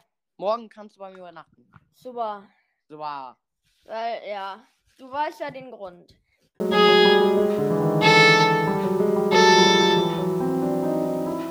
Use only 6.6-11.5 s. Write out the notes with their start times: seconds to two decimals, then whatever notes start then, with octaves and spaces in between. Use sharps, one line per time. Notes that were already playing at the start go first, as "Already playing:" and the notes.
Already playing: F#3 G#3 A3
6.72 F#3 G#4
6.88 F#3
7.05 G3
7.20 G#3
7.37 G#3
7.58 D3
7.70 E3
7.80 D#3
8.02 E3 A4
8.67 G3
8.83 F#3
9.00 G#3
9.16 G3
9.32 F#3 A4
9.48 F3
9.58 G3
9.64 F#3
9.80 F3
9.96 E3
10.18 F#3
10.40 C4
10.62 D4
10.83 D#4
11.05 D#4
11.26 E4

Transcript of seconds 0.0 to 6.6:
Morgen kannst du bei mir übernachten. Super. War. Weil, ja, du weißt ja den Grund.